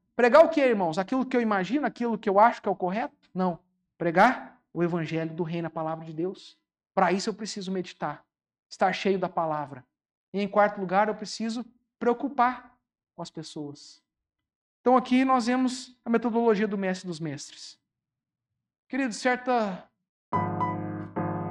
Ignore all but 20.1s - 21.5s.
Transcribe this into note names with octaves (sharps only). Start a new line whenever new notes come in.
G#1 G#2 F3 B5
B5
G#1 G#2 F3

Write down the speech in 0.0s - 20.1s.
Pregar o que, irmãos? Aquilo que eu imagino, aquilo que eu acho que é o correto? Não. Pregar o evangelho do reino, a palavra de Deus. Para isso eu preciso meditar, estar cheio da palavra. E em quarto lugar, eu preciso preocupar com as pessoas. Então aqui nós vemos a metodologia do mestre dos mestres. Queridos, certa